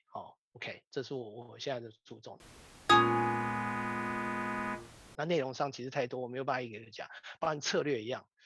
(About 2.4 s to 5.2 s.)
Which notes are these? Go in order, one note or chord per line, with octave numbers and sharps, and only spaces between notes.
A#2 G#3 B3 C#4 G#5 D#6 G#6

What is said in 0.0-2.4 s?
好、哦，OK，这是我我现在的注重。